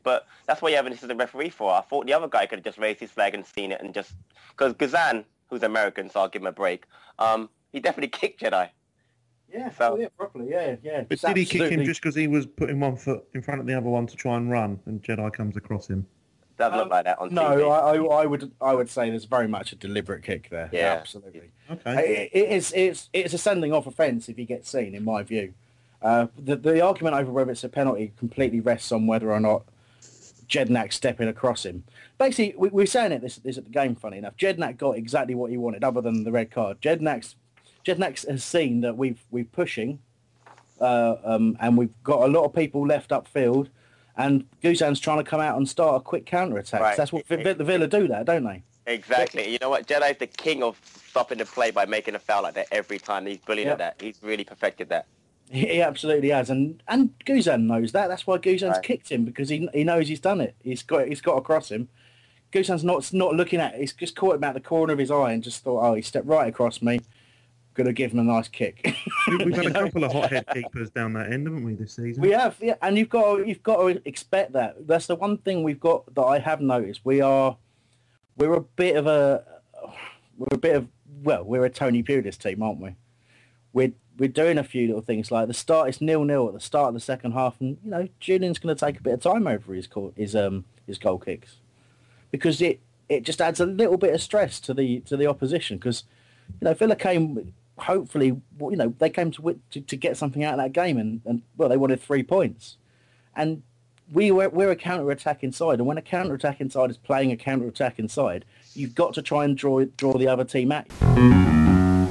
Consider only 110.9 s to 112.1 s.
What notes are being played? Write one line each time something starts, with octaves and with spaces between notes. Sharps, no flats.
E1
B2
F#2
D#2
F#2